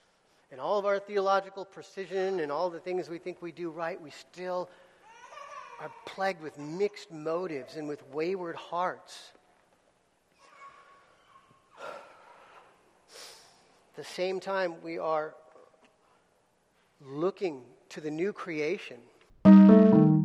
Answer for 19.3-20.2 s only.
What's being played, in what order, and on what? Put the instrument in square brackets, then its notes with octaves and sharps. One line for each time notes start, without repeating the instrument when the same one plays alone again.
[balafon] G3 [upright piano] D#4
[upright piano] A3
D#3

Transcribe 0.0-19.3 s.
And all of our theological precision and all the things we think we do right, we still are plagued with mixed motives and with wayward hearts. At the same time, we are looking to the new creation,